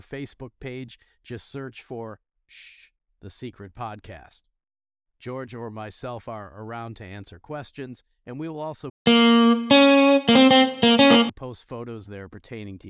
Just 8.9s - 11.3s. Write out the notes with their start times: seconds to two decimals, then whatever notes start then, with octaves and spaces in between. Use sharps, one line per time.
9.07 A#3
9.71 C#4
10.29 A#3
10.35 C4
10.51 C4
10.83 A#3
10.99 C#4
11.10 A#3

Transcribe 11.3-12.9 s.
post photos there pertaining to